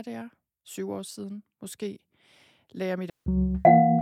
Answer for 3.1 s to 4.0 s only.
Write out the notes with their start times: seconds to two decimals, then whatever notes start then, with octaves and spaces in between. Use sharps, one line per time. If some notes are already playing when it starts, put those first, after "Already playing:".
3.26 C#2 F#3
3.65 E3 A#3 F5 F#5